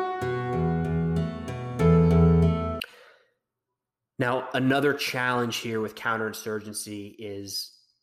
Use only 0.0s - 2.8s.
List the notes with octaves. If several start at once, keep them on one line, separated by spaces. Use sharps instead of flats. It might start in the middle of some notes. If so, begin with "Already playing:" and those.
Already playing: F#4
B2
E2
E2
A3
B2
E2 A4
E2
A3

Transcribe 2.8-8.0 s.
Now, another challenge here with counterinsurgency is